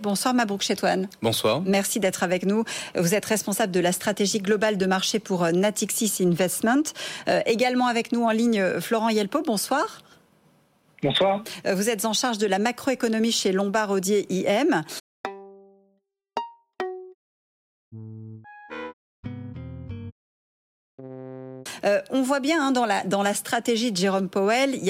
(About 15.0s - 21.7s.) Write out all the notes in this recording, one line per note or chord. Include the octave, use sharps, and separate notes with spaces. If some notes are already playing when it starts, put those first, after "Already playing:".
G3
A#5
F#4
A2
G#5
D#2 B4 B5
G#2 C3 G#3 B3
E2 B2 A#3 C4
F#1 G2 A#3
C3